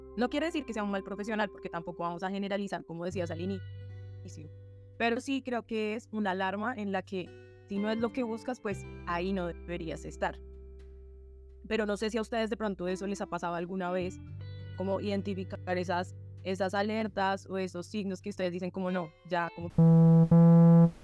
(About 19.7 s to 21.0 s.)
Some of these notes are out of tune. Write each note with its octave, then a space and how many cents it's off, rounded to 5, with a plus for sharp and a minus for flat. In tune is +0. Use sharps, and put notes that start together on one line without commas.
E3 -5
E3 +30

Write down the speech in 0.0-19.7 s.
No quiere decir que sea un mal profesional, porque tampoco vamos a generalizar, como decías al inicio. Pero sí creo que es una alarma en la que si no es lo que buscas, pues ahí no deberías estar. Pero no sé si a ustedes de pronto eso les ha pasado alguna vez, como identificar esas, esas alertas o esos signos que ustedes dicen como no, ya como